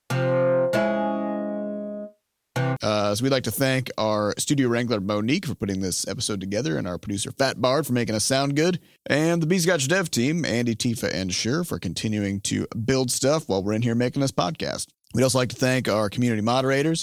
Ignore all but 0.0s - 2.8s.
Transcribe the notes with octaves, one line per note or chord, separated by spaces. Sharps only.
C3 F3
G#3 C#4 E4
C3 E3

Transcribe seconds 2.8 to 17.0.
Uh, so we'd like to thank our studio wrangler Monique for putting this episode together, and our producer Fat Bard for making us sound good, and the B Dev team Andy, Tifa, and Sure for continuing to build stuff while we're in here making this podcast. We'd also like to thank our community moderators